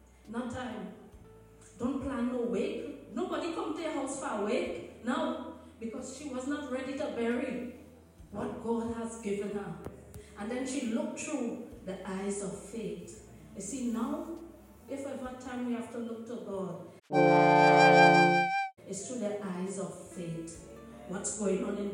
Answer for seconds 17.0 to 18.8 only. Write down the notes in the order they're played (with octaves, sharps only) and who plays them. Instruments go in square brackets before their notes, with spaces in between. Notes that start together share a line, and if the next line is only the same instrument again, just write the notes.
[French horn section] D3 F3 [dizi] G5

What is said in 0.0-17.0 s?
Not time. Don't plan no wake. Nobody come to your house for a wake. Now, because she was not ready to bury what God has given her. And then she looked through the eyes of faith. You see, now, if ever time we have to look to God,